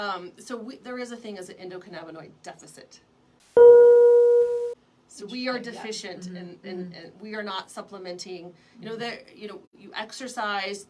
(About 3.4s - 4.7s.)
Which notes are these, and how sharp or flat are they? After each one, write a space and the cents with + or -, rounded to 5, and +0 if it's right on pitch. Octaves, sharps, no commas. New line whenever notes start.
A#4 +45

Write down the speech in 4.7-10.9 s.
So we are yeah. deficient, Mm-hmm, and, and, we are not supplementing. You know, there. You know, you exercise.